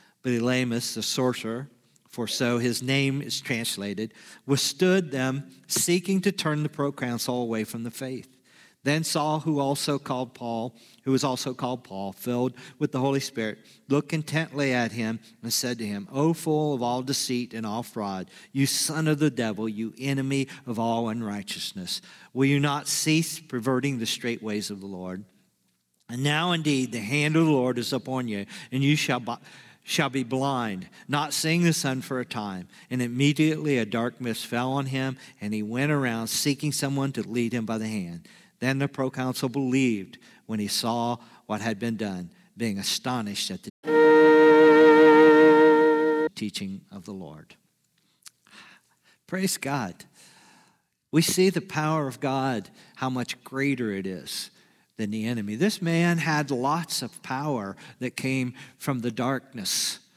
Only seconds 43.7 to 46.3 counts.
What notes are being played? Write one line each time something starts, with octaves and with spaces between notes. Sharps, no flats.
D#4 A#4